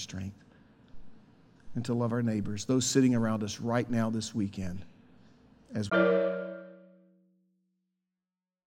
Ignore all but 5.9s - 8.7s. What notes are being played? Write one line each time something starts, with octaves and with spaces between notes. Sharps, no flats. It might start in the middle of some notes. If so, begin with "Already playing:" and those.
F#3 E4 A#4 C#5 D5